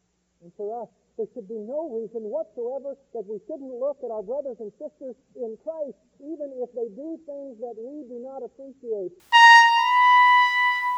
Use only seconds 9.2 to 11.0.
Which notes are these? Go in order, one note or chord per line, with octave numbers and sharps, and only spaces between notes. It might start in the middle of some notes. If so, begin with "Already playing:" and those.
A#5
B5